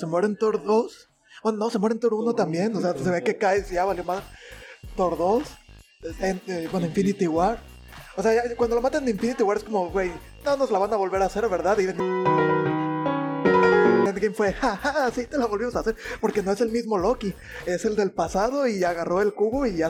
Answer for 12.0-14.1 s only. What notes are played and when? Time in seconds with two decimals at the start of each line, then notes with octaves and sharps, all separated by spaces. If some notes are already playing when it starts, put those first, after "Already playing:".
Already playing: F#3 B4
12.25 D#3 B4
12.38 A#4
12.49 B4
12.66 D#3
13.06 C#4
13.45 F#3 A#4
13.54 B4
13.63 A#4
13.72 G#4
13.85 A#2